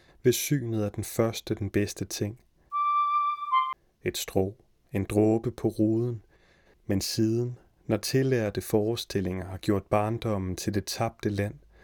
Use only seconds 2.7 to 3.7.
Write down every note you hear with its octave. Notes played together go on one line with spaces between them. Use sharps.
D6
C6